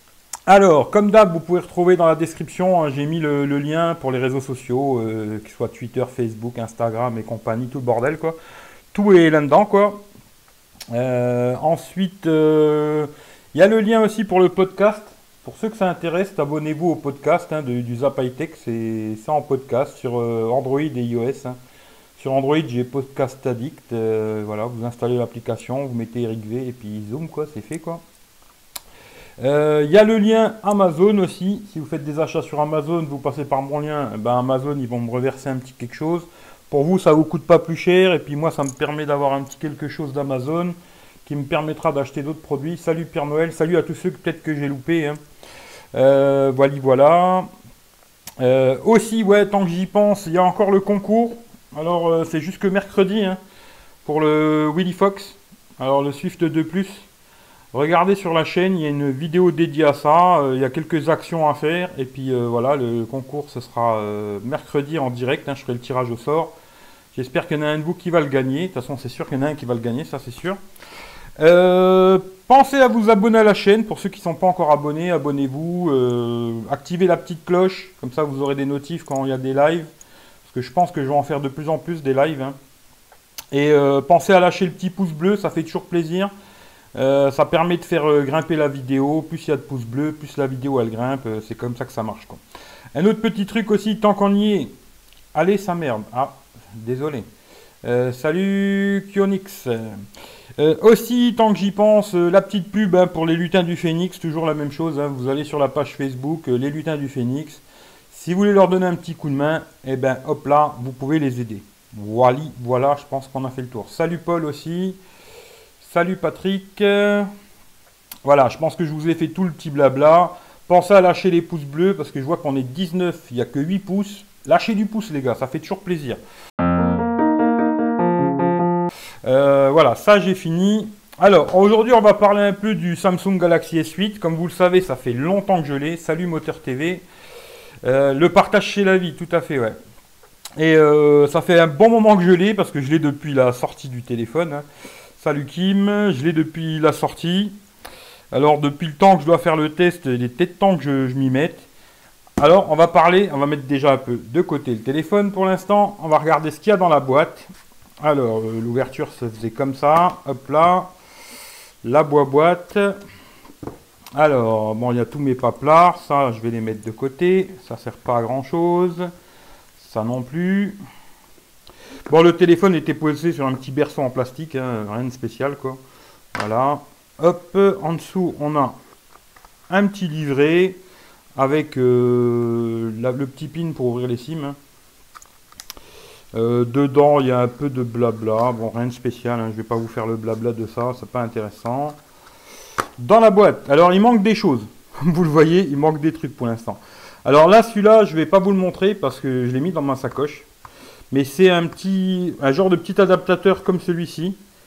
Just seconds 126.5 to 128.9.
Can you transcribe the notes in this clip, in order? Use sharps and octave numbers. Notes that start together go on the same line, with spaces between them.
F2
A#3
A#3
D#4
A#3
D#4
A#3
F3
C#3
F3
F3